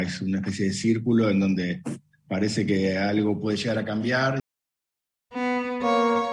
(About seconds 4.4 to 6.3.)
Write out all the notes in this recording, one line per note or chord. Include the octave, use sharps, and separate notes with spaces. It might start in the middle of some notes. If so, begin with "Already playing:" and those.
B3
A#3 C#5